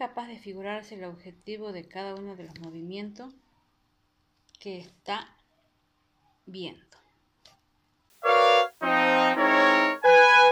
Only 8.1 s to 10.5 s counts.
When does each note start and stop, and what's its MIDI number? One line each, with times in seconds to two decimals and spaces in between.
8.25 8.61 66
8.25 8.61 70
8.25 8.61 71
8.25 8.61 73
8.25 8.61 74
8.25 8.61 77
8.83 9.31 53
8.83 9.31 60
8.83 9.31 63
9.36 9.91 56
9.36 9.91 60
9.36 9.91 63
9.36 9.91 64
9.36 9.91 70
9.36 9.91 73
10.04 10.49 71
10.04 10.49 80